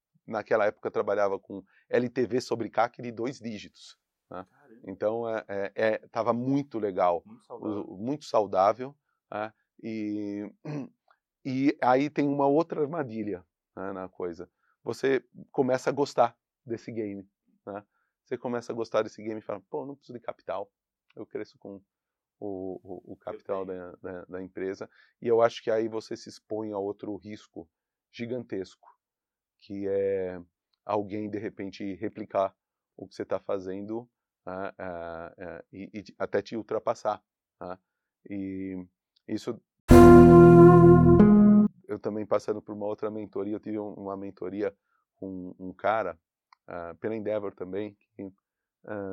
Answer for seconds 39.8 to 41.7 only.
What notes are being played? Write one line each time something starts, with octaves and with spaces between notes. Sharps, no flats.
E1 E2 B3 F4
G#3